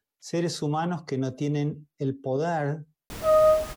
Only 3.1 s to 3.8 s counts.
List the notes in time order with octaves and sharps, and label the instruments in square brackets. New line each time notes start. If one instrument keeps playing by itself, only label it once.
[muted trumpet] D#5